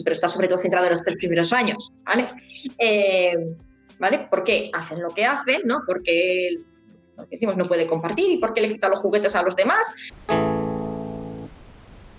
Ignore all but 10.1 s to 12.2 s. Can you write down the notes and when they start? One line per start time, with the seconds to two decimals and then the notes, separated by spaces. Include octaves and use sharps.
10.29 A1 E3 A3 G#4